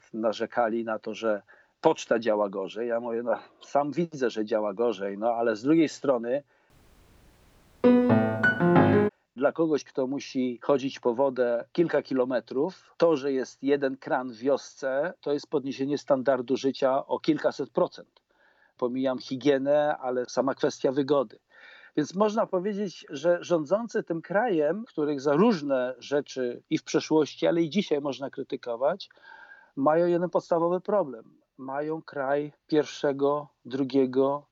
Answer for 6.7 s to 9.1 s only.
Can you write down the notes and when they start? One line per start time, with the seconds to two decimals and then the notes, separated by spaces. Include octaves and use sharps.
7.84 B3
8.09 A2
8.43 F#6
8.60 F3
8.76 G#1
8.93 G#3